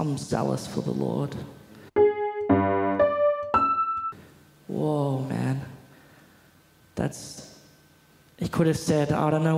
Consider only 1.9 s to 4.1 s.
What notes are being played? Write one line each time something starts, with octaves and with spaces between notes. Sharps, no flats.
G#4
G2
D5
E6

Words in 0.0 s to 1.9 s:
I'm zealous for the Lord.